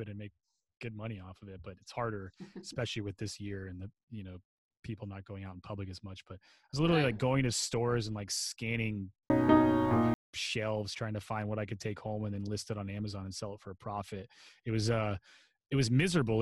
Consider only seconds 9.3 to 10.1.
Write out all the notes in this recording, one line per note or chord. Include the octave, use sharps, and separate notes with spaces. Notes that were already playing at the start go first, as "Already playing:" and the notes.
Already playing: B2 C#4 D#4
B2 D#4
A#2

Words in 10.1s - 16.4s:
shelves trying to find what i could take home and then list it on amazon and sell it for a profit. It was uh it was miserable.